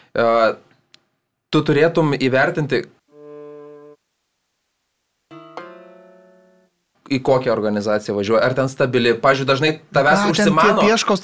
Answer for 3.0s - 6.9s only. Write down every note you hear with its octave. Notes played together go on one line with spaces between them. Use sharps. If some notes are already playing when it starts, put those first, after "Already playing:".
D3
D#3 E4
F3 F#3 A3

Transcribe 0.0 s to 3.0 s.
E, Tu turėtum įvertinti,